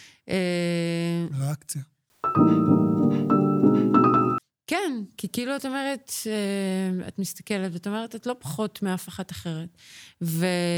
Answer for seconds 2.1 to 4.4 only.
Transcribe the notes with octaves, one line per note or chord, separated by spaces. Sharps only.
E6
A2 E3 G3 A#3 D#4 D#6
A2 E3 G3 A#3 D#4
D3 G3 A#3
D3 G3 A#3 E6
B2 G#3 C4 D#4
B2 G#3 C4 D#4 E6
D#6
E6